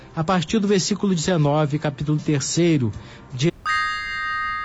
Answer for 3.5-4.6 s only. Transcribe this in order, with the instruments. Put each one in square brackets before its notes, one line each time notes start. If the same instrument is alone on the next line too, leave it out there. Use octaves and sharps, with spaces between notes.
[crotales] D#6 G6 G#6 A#6 C7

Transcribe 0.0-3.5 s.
A partir do versículo 19, capítulo 3 de